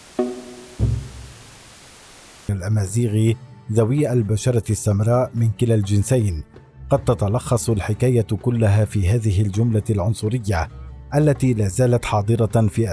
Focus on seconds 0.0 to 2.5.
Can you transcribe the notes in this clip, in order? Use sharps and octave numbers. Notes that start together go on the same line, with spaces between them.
B3 F#4 D#5
C2 A2 C3